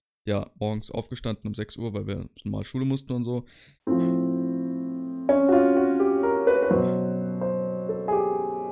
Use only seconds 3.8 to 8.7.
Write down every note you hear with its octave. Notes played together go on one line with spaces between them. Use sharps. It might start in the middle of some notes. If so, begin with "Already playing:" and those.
A2 F3 C4
C#4
F#4
F4
F#4
G4
A#4
B4
B4
B2 F#3 C5
C5
A4
G#4
G4